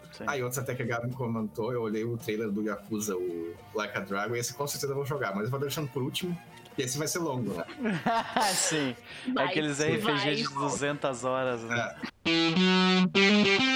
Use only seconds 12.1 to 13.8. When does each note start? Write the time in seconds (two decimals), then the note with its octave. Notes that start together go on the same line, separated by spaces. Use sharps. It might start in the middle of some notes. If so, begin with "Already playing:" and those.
12.27 E3
12.57 F#3
13.16 G3
13.29 G#3
13.44 G3
13.59 C4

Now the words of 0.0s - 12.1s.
Sim. Aí, outros até que a Gabi me comentou, eu olhei o trailer do Yakuza, o Like a Dragon, e esse com certeza eu vou jogar, mas eu vou deixando por último, esse vai ser longo, né? Sim. Vai, Aqueles vai. RPG de 200 horas, né?